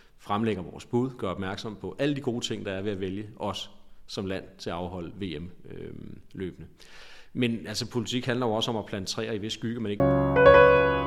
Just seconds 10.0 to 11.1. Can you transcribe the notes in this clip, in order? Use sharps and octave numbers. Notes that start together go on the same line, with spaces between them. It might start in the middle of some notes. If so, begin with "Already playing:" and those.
Already playing: C#2 C#3 F#3 C#5
B4
C#5
B4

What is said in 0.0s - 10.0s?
fremlægger vores bud, gør opmærksom på alle de gode ting, der er ved at vælge os som land til at afholde VM øh, løbende. Men altså, politik handler jo også om at plante træer i vis skygge, man ikke